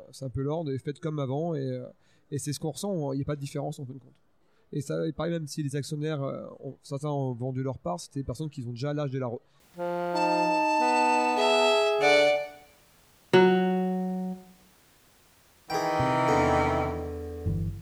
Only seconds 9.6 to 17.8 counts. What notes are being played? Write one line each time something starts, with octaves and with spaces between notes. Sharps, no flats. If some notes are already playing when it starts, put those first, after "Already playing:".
F3
D#4 A5
B3
G#4 E5
D3 D5 F#5
F#3
D#3 E3 G#4 G5
C3
E2 D3
G1 E3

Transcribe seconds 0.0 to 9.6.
un peu l'ordre, et faites comme avant, et, euh, et c'est ce qu'on ressent, on- il n'y a pas de différence en fin de compte. Et ça, et pareil, même si les actionnaires, euh, ont- certains ont vendu leur part, c'était des personnes qui ont déjà l'âge de la